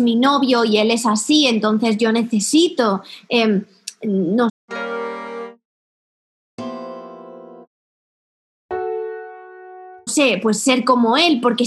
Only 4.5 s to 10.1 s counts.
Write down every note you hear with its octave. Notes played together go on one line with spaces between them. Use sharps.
G3 A#3 C#4 A#4
F3 A#3 B3 E4 G4 C5
F#4 A4